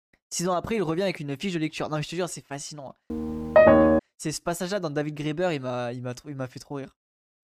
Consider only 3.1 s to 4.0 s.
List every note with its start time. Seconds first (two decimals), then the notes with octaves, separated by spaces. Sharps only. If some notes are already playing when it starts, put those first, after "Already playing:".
Already playing: D#2 D#3
3.56 D#5
3.67 D#2 D#3 C#5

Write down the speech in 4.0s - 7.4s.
C'est ce passage-là dans David Graeber, il m'a fait trop rire.